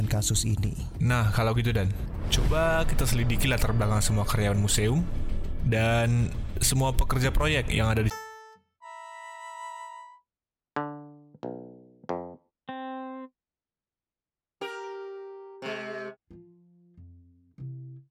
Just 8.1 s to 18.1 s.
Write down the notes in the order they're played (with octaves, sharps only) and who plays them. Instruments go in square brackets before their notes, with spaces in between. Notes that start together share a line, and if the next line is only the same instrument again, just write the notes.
[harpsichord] A4
[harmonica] E5 A#5 B5
[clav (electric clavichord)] D3
B1
F2
[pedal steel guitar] C4
[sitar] G4 A#4
C3 G#3
[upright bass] F3 F4
F2
C3 E4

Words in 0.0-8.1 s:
kasus ini. Nah, kalau gitu dan coba kita selidiki latar belakang semua karyawan museum dan semua pekerja proyek yang ada di